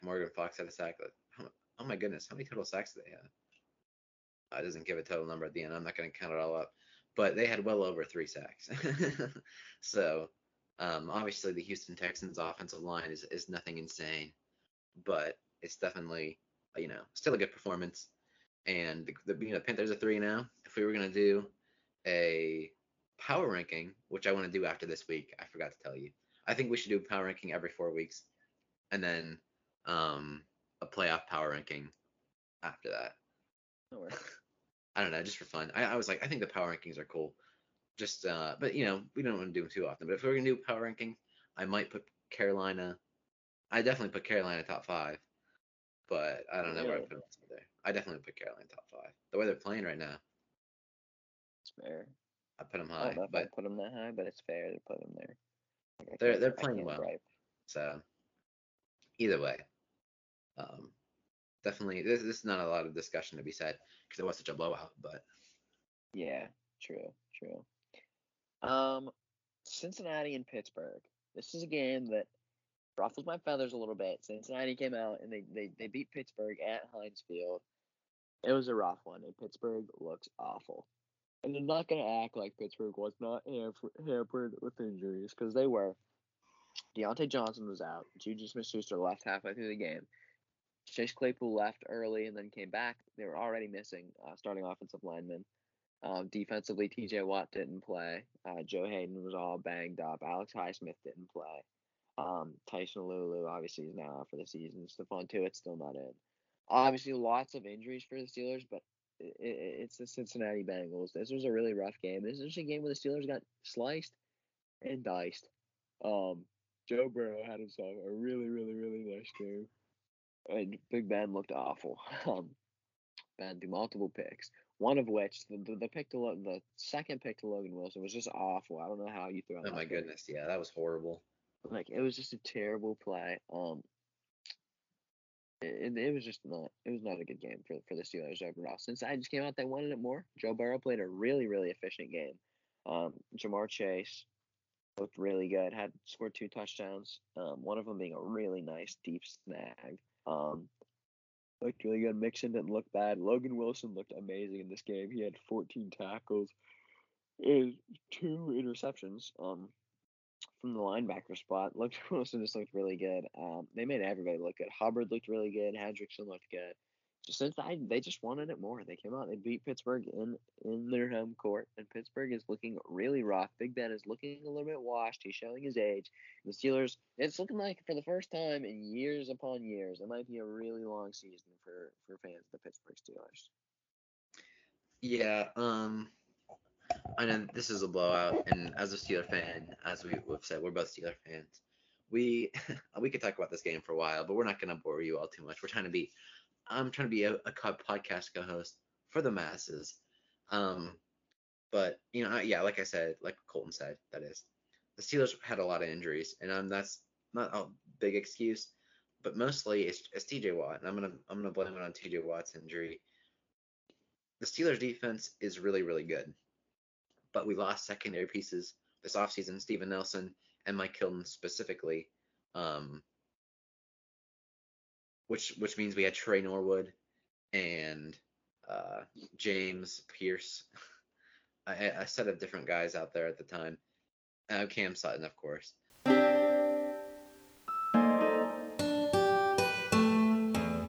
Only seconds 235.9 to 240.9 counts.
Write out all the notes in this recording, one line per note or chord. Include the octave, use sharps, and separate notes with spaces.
C4 D4 G4
E6
A#3 D#4 A4 C5 D5 G#5
D#4 A4
D4
G4
B4
A3
E2